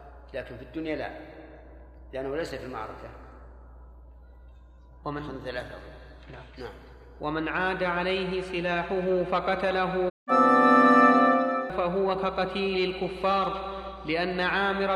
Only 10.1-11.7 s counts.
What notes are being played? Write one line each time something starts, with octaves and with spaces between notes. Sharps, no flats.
G2 F3 B3 C4 D5 E6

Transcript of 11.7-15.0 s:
فهو كقتيل الكفار لأن عامر